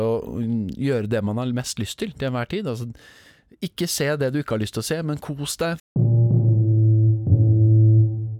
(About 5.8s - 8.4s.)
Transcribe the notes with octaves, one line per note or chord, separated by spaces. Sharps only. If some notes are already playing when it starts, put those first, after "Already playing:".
A#2
A#2
A2
F#2
A2